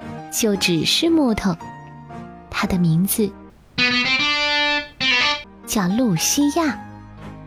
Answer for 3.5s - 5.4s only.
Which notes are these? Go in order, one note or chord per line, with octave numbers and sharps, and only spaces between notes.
B3
B3
C4
D4
C4
B3
D4